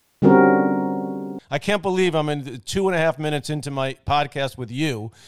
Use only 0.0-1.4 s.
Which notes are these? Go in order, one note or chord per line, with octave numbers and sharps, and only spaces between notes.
D3 G3 C4 C#4 F#4 A#4